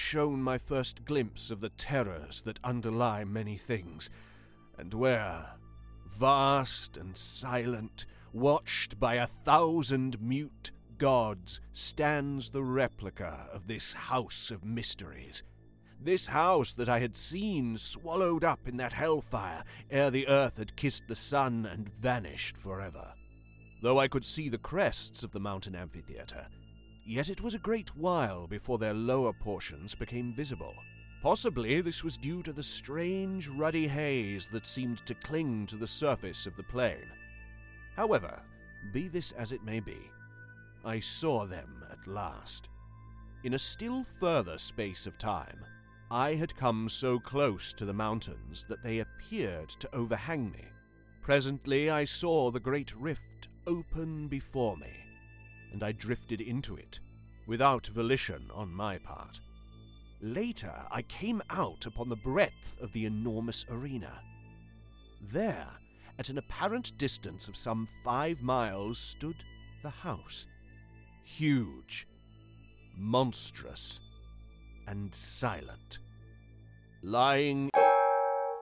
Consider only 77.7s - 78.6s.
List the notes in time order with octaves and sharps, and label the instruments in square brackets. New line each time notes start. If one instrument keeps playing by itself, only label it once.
[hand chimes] A#4 C#5 G5 G#5